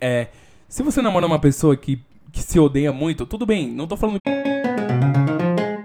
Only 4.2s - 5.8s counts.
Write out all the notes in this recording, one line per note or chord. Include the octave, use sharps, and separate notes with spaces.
C#4
C#4
B3
G#3
B2
C#3
C#3
D#3
F3
G#3